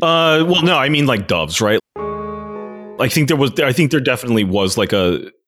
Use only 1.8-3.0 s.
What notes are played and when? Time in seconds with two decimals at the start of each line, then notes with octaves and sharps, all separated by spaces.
1.96 D#2 G#3 G#4 A4 D5 C#6
2.55 F#4 B4 A5